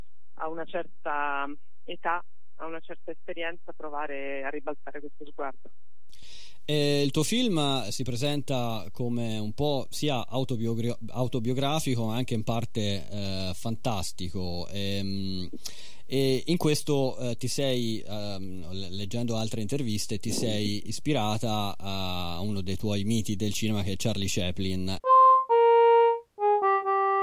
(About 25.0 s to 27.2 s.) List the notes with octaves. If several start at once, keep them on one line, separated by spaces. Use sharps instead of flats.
C5
A#4
G#4
G4
G4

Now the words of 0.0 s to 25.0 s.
a una certa età, a una certa esperienza, provare a ribaltare questo sguardo. E il tuo film si presenta come un po' sia autobiogra- autobiografico ma anche in parte eh, fantastico. E, ehm, e in questo eh, ti sei, ehm, leggendo altre interviste, ti sei ispirata a uno dei tuoi miti del cinema che è Charlie Chaplin.